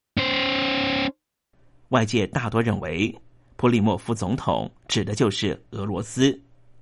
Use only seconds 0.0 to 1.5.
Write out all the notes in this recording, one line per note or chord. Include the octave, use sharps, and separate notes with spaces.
C#4 C5